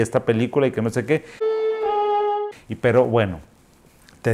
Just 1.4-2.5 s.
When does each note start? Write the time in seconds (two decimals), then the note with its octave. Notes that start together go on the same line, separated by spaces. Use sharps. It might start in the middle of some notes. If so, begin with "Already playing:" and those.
Already playing: A4
1.85 G#4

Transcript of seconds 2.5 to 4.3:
y pero bueno, te